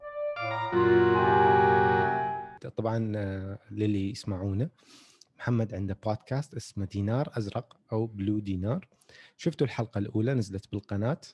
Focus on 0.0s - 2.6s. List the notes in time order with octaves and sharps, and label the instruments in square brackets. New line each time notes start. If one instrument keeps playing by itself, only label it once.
[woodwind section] D5
[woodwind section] A2 [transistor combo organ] F5 D6
[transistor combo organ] A#5
[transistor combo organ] F#2 A#2 F#3 [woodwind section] F4
[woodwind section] C3 G5 G#5